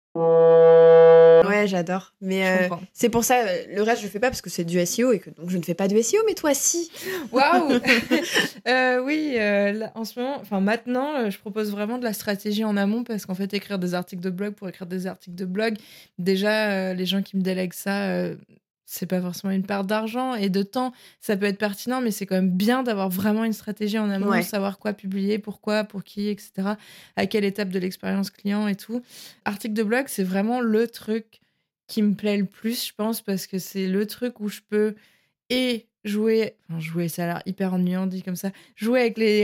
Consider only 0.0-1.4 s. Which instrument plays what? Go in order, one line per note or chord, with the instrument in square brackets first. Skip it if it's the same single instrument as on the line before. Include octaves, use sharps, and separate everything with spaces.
[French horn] E3